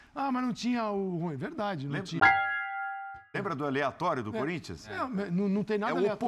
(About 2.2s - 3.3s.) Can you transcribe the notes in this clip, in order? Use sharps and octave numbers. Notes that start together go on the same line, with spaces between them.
G5 F6 G#6 B6 C7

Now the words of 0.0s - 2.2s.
Ah, mas não tinha o ruim. Verdade, não lembra, tinha.